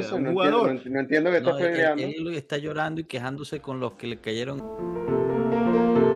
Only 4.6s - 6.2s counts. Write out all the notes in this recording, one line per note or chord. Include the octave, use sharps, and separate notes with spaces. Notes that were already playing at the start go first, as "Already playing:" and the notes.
Already playing: A3 E4
F3
A#4
C3 A4
A#3 A#4
A3
A#3 A#4
F3 C5
A#3 A#4
C3 A4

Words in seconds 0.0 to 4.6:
suceda. Un no, jugador entiendo, no, no entiendo que está No, él, peleando. él está llorando y quejándose con los que le cayeron